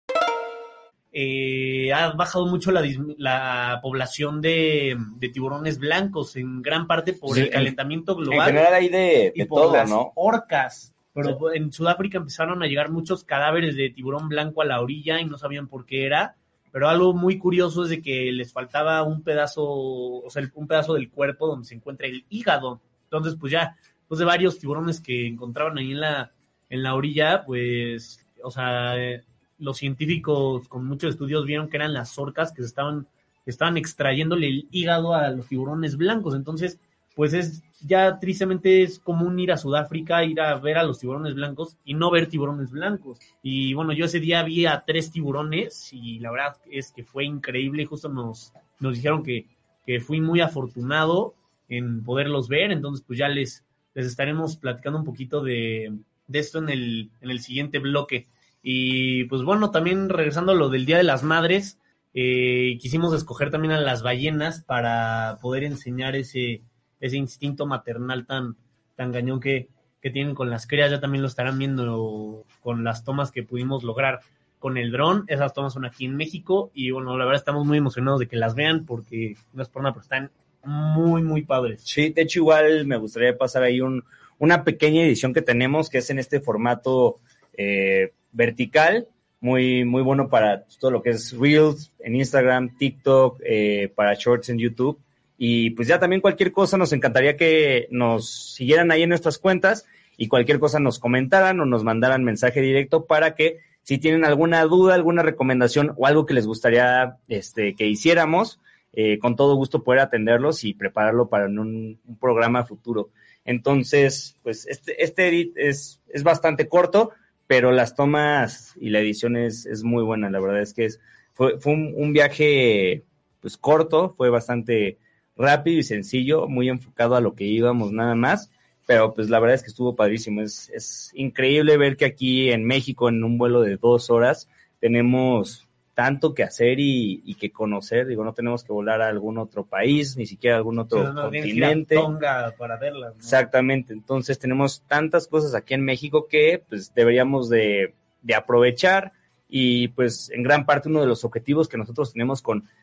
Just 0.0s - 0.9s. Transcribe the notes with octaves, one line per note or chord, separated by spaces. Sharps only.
C5
E5
F5
A#4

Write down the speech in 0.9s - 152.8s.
eh, ha bajado mucho la, población de, de tiburones blancos, en gran parte por Sí, el en- calentamiento En global general hay de, y de por todo, las ¿no? orcas. Pero en Sudáfrica empezaron a llegar muchos cadáveres de tiburón blanco a la orilla y no sabían por qué era. Pero algo muy curioso es de que les faltaba un pedazo, o sea, un pedazo del cuerpo donde se encuentra el hígado. Entonces, pues ya, después de varios tiburones que encontraban ahí en la, en la orilla, pues, o sea, eh, los científicos con muchos estudios vieron que eran las orcas que se estaban, que estaban extrayéndole el hígado a los tiburones blancos. Entonces, pues es ya tristemente es común ir a Sudáfrica, ir a ver a los tiburones blancos y no ver tiburones blancos. Y bueno, yo ese día vi a tres tiburones y la verdad es que fue increíble. Justo nos, nos dijeron que, que fui muy afortunado en poderlos ver. Entonces, pues ya les, les estaremos platicando un poquito de, de esto en el, en el siguiente bloque. Y pues bueno, también regresando a lo del Día de las Madres, eh, quisimos escoger también a las ballenas para poder enseñar ese, ese instinto maternal tan, tan gañón que, que tienen con las crías. Ya también lo estarán viendo con las tomas que pudimos lograr con el dron. Esas tomas son aquí en México y bueno, la verdad estamos muy emocionados de que las vean porque no es por nada, pero están muy, muy padres. Sí, de hecho igual me gustaría pasar ahí un, una pequeña edición que tenemos que es en este formato eh, vertical, muy, muy bueno para todo lo que es Reels en Instagram, TikTok, eh, para Shorts en YouTube. Y pues ya también cualquier cosa nos encantaría que nos siguieran ahí en nuestras cuentas y cualquier cosa nos comentaran o nos mandaran mensaje directo para que si tienen alguna duda, alguna recomendación o algo que les gustaría este, que hiciéramos, eh, con todo gusto poder atenderlos y prepararlo para un, programa futuro. Entonces, pues este, este edit es, es bastante corto, pero las tomas y la edición es, es muy buena. La verdad es que es, fue, fue un, un, viaje pues corto, fue bastante rápido y sencillo, muy enfocado a lo que íbamos nada más pero pues la verdad es que estuvo padrísimo. Es, es increíble ver que aquí en México, en un vuelo de dos horas, tenemos tanto que hacer y, y que conocer. Digo, no tenemos que volar a algún otro país, ni siquiera a algún otro no, no, continente. Tonga para verlas. ¿no? Exactamente. Entonces tenemos tantas cosas aquí en México que pues deberíamos de, de aprovechar y pues en gran parte uno de los objetivos que nosotros tenemos con